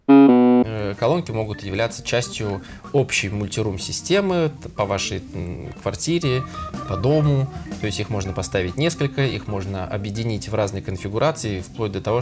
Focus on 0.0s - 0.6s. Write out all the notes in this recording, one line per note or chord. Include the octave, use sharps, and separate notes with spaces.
C#3
B2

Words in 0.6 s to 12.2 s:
колонки могут являться частью общей мультирум-системы по вашей квартире, по дому. То есть их можно поставить несколько, их можно объединить в разные конфигурации, вплоть до того,